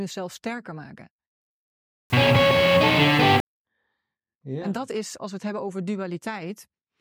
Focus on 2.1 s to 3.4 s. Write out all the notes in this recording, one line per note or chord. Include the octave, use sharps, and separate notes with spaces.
B2 C#4
E2 C#5
F2 C#5
D#4 A4
D3
B3 G4